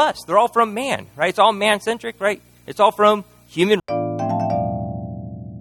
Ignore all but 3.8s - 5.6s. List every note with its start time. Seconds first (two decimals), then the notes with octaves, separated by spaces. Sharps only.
3.88 A2 E3 B3 D4 F4 D5 F5
4.19 A2 F3 A3 C4 E5 G5
4.29 F5 A5
4.40 E5 G5
4.50 E2 B2 G3 D5 F5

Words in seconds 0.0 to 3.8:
us. They're all from man, right? It's all man centric, right? It's all from human